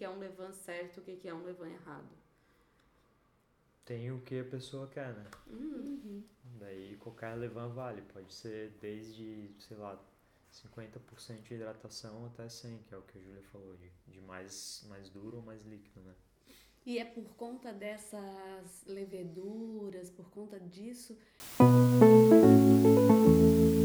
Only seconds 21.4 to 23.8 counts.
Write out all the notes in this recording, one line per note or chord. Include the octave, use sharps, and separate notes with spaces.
B2 B3 B4
A3 A4
E4
A2 A3 C#4 F#4
A4
B4
A3 A4
E2 E3 A3 C#4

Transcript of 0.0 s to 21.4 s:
é um levan certo, o que, que é um levan errado. Tem o que a pessoa quer, né? Uhum. Daí qualquer levan vale, pode ser desde, sei lá, 50% de hidratação até 100, que é o que a Júlia falou, de, de mais, mais duro ou mais líquido, né? E é por conta dessas leveduras, por conta disso